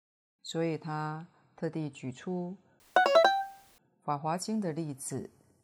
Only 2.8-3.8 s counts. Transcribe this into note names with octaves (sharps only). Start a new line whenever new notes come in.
F#5
C#5
E5
G5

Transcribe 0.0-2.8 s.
所以他特地举出